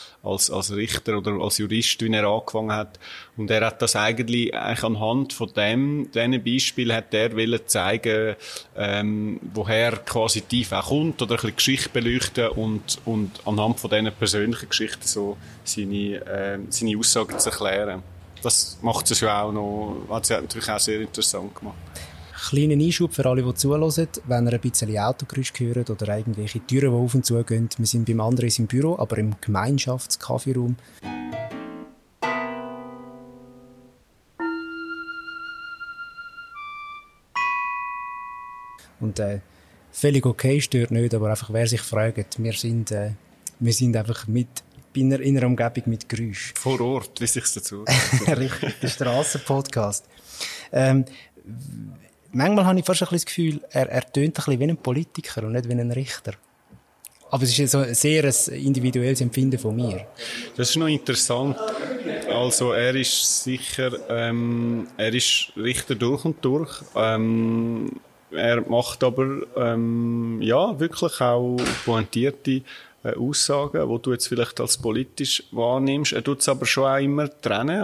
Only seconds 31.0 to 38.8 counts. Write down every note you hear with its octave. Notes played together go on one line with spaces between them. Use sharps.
D#2 B3 D#4 F#5 G#5
A#2 D3 A#4 E5 F5
F3 A3 A#3 C4 C#4 D#4
C3 B3 A#4 E5 A5 A#5
E4 F6
D6
B5 C#6 B6 D#7